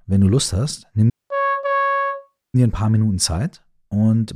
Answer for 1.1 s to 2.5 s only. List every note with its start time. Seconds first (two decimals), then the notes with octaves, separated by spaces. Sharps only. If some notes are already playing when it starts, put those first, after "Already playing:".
1.31 C#5
1.65 C#5